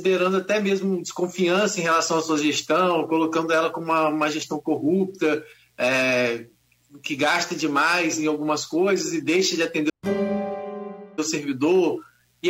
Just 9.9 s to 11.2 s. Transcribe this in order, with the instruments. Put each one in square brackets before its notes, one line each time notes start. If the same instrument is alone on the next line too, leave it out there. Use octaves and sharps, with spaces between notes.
[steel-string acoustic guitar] F#3 G#3 G4 D5